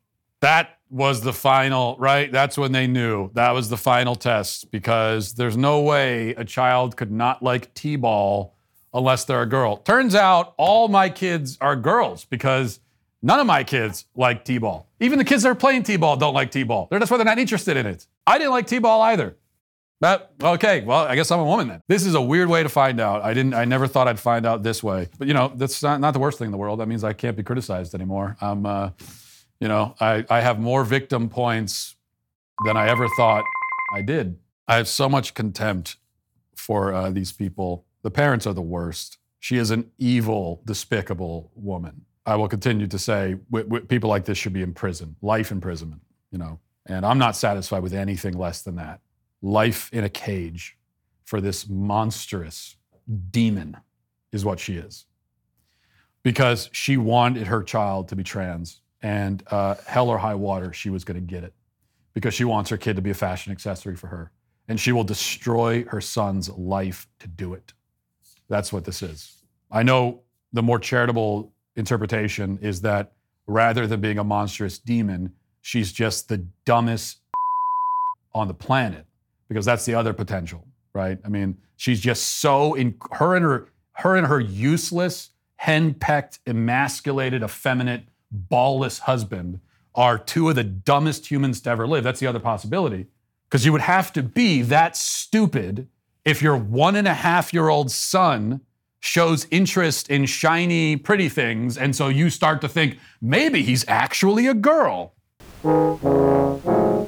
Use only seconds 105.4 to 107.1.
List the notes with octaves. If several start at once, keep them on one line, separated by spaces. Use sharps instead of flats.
D#3 G#4 B4
E2 C#3
A2 C#3 F3 F#3 G#3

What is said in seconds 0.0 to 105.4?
that was the final, right? That's when they knew. That was the final test because there's no way a child could not like T-ball unless they're a girl. Turns out all my kids are girls because none of my kids like T-ball. Even the kids that are playing T-ball don't like T-ball. They're that's why they're not interested in it. I didn't like T-ball either. But okay, well, I guess I'm a woman then. This is a weird way to find out. I didn't I never thought I'd find out this way. But you know, that's not, not the worst thing in the world. That means I can't be criticized anymore. I'm uh, you know, I, I have more victim points than I ever thought I did. I have so much contempt for uh, these people. The parents are the worst. She is an evil, despicable woman. I will continue to say w- w- people like this should be in prison, life imprisonment, you know. And I'm not satisfied with anything less than that. Life in a cage for this monstrous demon is what she is. Because she wanted her child to be trans, and uh, hell or high water, she was going to get it. Because she wants her kid to be a fashion accessory for her. And she will destroy her son's life to do it. That's what this is. I know the more charitable interpretation is that rather than being a monstrous demon, she's just the dumbest on the planet because that's the other potential, right? I mean, she's just so in her and her her and her useless, henpecked, emasculated, effeminate, ballless husband are two of the dumbest humans to ever live. That's the other possibility. Because you would have to be that stupid if your one and a half year old son shows interest in shiny, pretty things. And so you start to think maybe he's actually a girl.